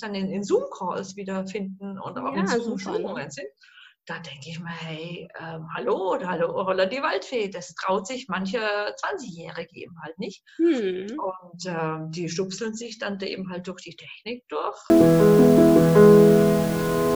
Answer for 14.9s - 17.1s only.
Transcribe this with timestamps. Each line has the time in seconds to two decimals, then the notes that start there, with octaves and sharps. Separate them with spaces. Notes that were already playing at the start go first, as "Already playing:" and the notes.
Already playing: G#3 B3 E4
15.00 E3
15.20 G#3
15.38 B3
15.58 E4
15.76 E3
15.95 G#3